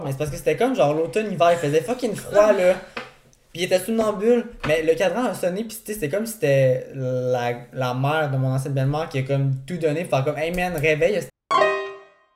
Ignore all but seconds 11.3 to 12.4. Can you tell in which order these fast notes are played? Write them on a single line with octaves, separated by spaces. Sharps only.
C#6 C6 G4 D#5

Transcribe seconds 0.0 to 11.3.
Mais c'est parce que c'était comme genre l'automne-hiver. Il faisait fucking froid, là. Puis il était somnambule. Mais le cadran a sonné, puis tu sais, c'est comme si c'était la, la mère de mon ancienne belle-mère qui a comme tout donné pour faire comme Hey man, réveille,